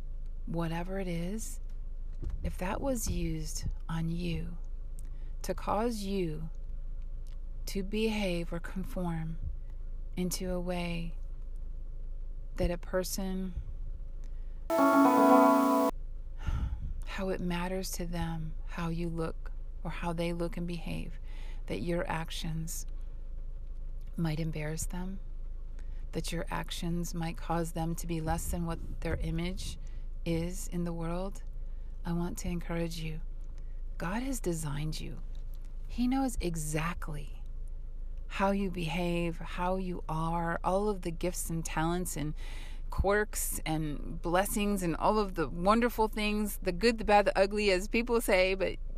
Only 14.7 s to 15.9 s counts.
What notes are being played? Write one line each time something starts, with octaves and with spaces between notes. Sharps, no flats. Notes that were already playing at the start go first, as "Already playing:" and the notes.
Already playing: E4 A4
C#4
C#4
B3
A3
B3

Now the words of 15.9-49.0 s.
how it matters to them how you look or how they look and behave, that your actions might embarrass them, that your actions might cause them to be less than what their image is in the world, I want to encourage you. God has designed you he knows exactly how you behave, how you are, all of the gifts and talents and quirks and blessings and all of the wonderful things the good, the bad, the ugly, as people say, but